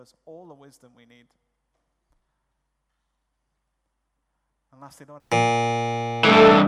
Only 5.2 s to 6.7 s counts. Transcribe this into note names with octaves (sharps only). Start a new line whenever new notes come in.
A#2
G2 E3 A3 A4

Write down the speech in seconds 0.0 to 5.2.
us all the wisdom we need. And lastly, Lord,